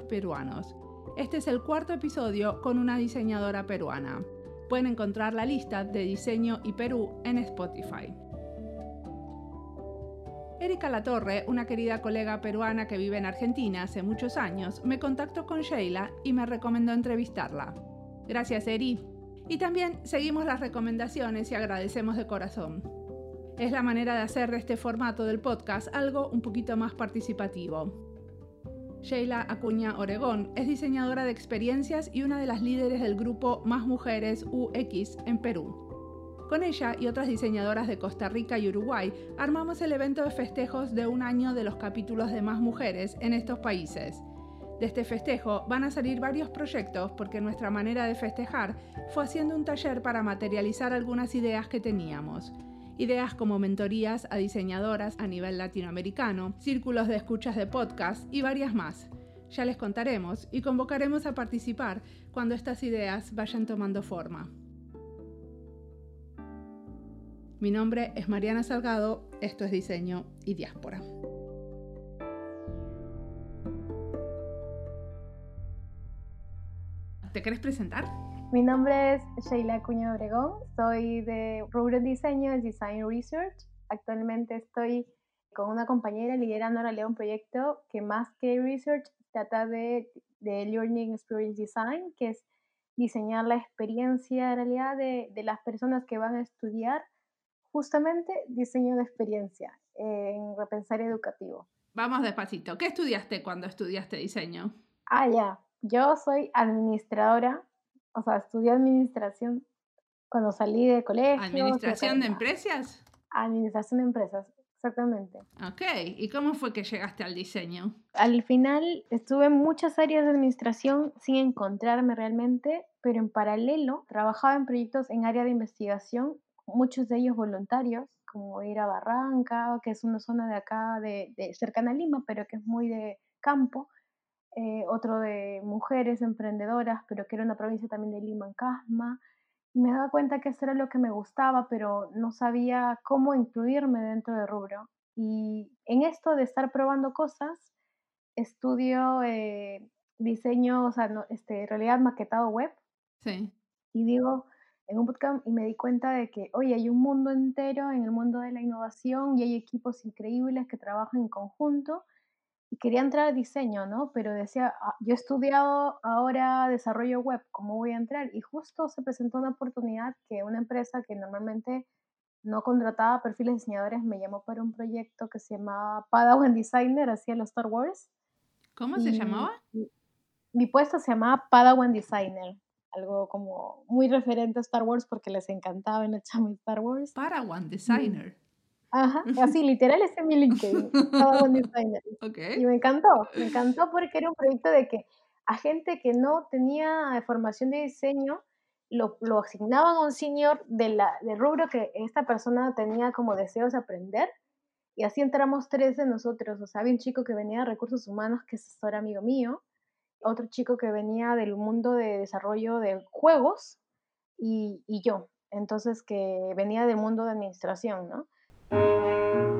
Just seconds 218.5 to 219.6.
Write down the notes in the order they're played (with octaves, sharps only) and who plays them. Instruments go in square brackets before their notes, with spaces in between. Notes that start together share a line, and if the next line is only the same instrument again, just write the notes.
[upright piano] G#2 [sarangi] G#3
[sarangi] G#3
[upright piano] A#2